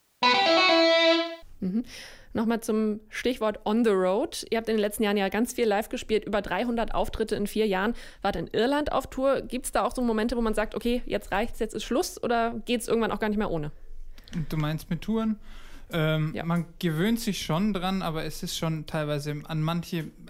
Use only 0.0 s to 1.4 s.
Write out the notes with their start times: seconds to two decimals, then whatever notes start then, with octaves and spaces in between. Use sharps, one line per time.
0.23 B3
0.34 G4
0.46 E4
0.57 F#4
0.69 E4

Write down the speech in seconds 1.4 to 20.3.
Mhm. Nochmal zum Stichwort On the Road. Ihr habt in den letzten Jahren ja ganz viel live gespielt, über 300 Auftritte in vier Jahren. Wart in Irland auf Tour. Gibt es da auch so Momente, wo man sagt, okay, jetzt reicht's, jetzt ist Schluss oder geht es irgendwann auch gar nicht mehr ohne? Du meinst mit Touren? Ähm, Ja. Man gewöhnt sich schon dran, aber es ist schon teilweise an manche,